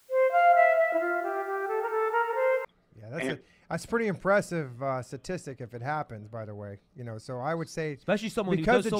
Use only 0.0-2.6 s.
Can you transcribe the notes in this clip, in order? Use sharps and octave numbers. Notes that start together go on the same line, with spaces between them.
C5
F5
E5
E5
E4
F4
G4
G4
A4
A#4
A4
A#4
A#4
C5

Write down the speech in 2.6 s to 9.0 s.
Yeah, that's a, that's pretty impressive uh, statistic if it happens. By the way, you know, so I would say Especially someone who because the so